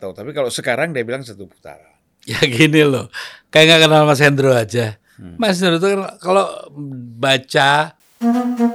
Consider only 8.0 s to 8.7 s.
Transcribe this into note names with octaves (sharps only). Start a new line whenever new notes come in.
A#3
B3
A#3